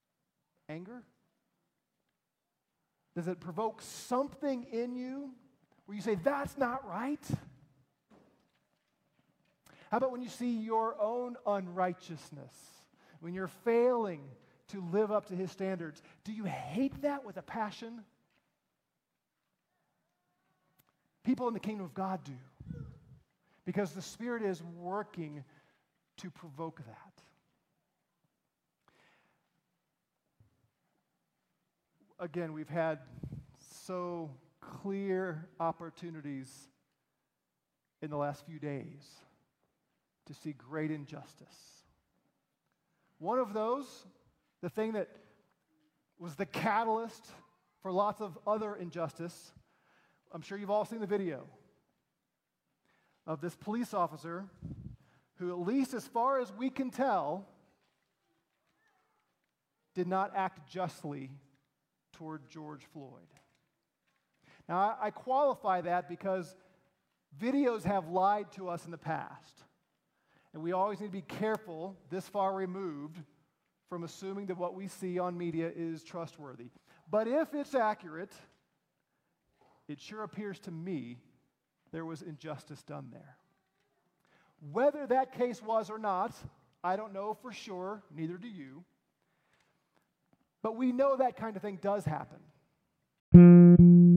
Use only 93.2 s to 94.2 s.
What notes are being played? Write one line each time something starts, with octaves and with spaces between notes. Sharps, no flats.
F3
F3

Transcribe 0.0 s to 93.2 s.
anger? Does it provoke something in you where you say, that's not right? How about when you see your own unrighteousness, when you're failing to live up to his standards? Do you hate that with a passion? People in the kingdom of God do. Because the Spirit is working to provoke that. Again, we've had so clear opportunities in the last few days to see great injustice. One of those, the thing that was the catalyst for lots of other injustice, I'm sure you've all seen the video of this police officer who, at least as far as we can tell, did not act justly toward George Floyd. Now, I, qualify that because videos have lied to us in the past. And we always need to be careful, this far removed, from assuming that what we see on media is trustworthy. But if it's accurate, it sure appears to me there was injustice done there. Whether that case was or not, I don't know for sure, neither do you. But we know that kind of thing does happen.